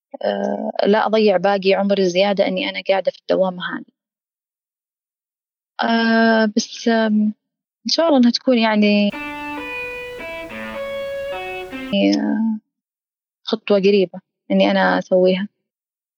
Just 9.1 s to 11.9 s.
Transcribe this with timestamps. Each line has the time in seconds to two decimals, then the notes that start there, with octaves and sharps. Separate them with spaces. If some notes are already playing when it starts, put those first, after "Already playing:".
9.13 D4
9.57 B4
10.20 E4
10.51 A2
10.74 C#5
11.32 F#4
11.72 C4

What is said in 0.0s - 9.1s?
لا أضيع باقي عمري زيادة أني أنا قاعدة في الدوامة هذه. آه، بس إن شاء الله أنها تكون يعني